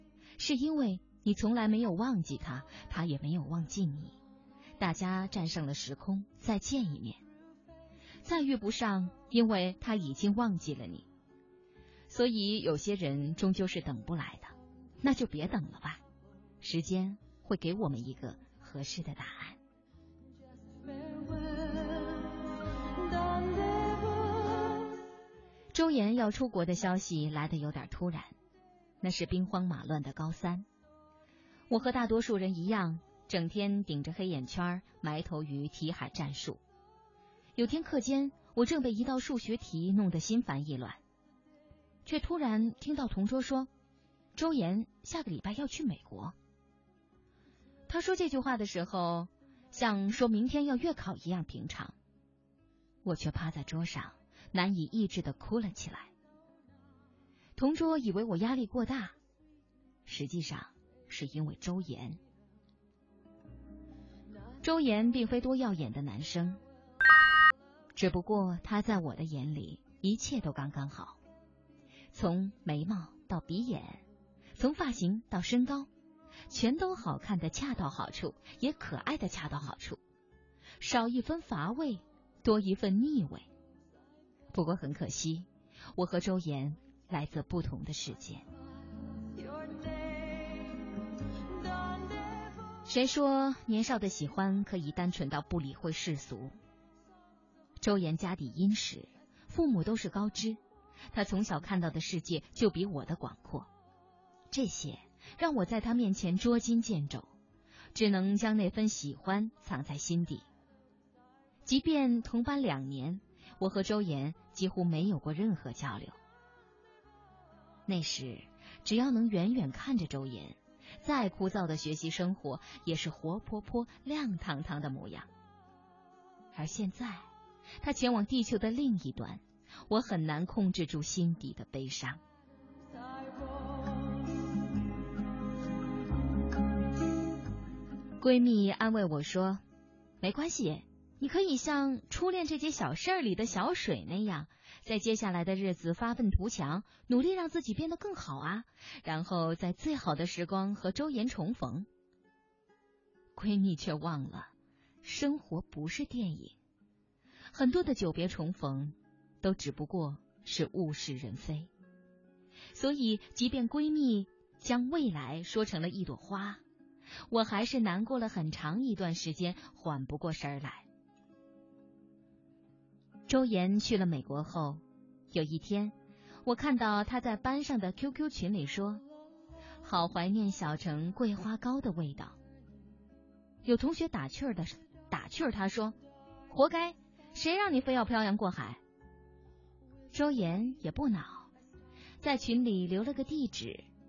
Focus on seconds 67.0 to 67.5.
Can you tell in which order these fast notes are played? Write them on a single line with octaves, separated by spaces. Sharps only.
G6 A#6 D#6